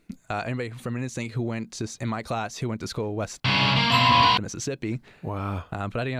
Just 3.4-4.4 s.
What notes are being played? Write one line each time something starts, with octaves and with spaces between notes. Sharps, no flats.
C2 C#3
A#3
B2 C4 F5 B5 C6
A#2 C#4
A#4 F#5